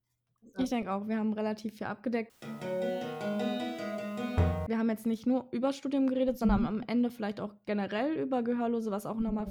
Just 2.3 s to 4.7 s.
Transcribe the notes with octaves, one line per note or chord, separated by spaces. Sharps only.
D2
F#3
B3
D#3
G#3
B3
E4
G#3
G#3
B3
F2 D#3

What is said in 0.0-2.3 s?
Ich denke auch, wir haben relativ viel abgedeckt.